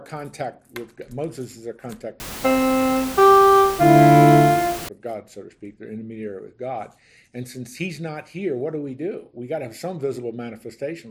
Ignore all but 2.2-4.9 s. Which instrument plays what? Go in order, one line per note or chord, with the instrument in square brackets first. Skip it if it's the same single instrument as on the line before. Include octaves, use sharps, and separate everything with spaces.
[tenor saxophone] C4
G4
[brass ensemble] D3 A3 E4 [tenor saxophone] F4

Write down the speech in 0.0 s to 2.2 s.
contact with Moses is our contact